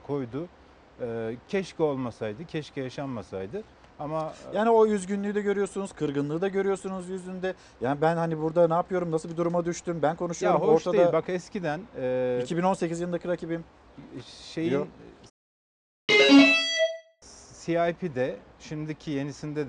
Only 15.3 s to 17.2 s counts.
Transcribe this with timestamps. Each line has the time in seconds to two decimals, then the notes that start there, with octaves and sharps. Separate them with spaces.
16.10 G#4
16.20 C#5
16.29 C#4
16.39 E5